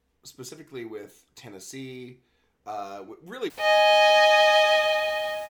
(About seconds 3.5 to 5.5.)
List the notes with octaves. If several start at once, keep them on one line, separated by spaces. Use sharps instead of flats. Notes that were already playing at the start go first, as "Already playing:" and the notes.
D#5 G#5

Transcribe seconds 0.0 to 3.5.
specifically with Tennessee. Uh, w- really,